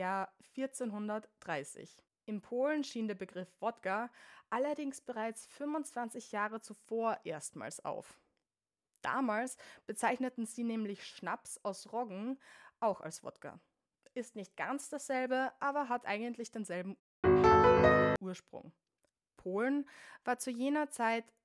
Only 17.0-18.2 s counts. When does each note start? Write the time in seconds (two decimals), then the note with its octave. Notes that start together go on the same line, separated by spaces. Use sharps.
17.24 G#1 F#4
17.44 A4
17.50 G#1
17.64 B4
17.77 G#1
17.84 D#5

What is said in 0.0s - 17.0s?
Jahr 1430. In Polen schien der Begriff Wodka allerdings bereits 25 Jahre zuvor erstmals auf. Damals bezeichneten sie nämlich Schnaps aus Roggen auch als Wodka. Ist nicht ganz dasselbe, aber hat eigentlich denselben